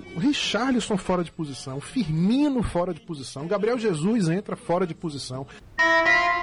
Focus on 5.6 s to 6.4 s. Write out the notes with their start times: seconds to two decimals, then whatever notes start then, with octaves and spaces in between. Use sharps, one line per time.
5.78 E4 A#6
6.06 F4 B6